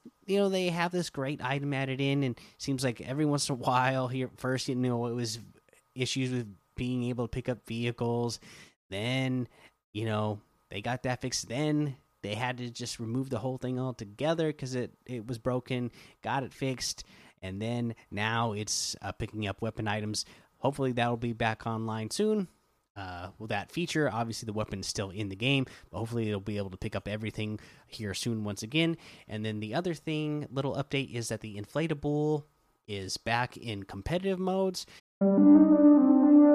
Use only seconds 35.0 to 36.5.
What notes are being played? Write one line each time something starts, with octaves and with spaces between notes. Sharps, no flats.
G3
D4
D#4
D4
C4
D4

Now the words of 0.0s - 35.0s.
you know they have this great item added in, and seems like every once in a while here first, you know, it was issues with being able to pick up vehicles. Then you know, they got that fixed. Then they had to just remove the whole thing altogether because it it was broken. Got it fixed, and then now it's uh, picking up weapon items. Hopefully that'll be back online soon. Uh, with that feature, obviously the weapon is still in the game, but hopefully it'll be able to pick up everything here soon once again. And then the other thing, little update, is that the inflatable is back in competitive modes.